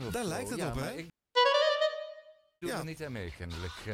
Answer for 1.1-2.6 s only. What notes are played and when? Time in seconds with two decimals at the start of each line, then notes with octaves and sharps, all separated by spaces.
1.37 B4
1.45 C#5
1.54 D5
1.62 D#5
1.70 D5
1.81 D#5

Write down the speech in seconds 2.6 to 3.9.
doe er niet aan mee, kennelijk.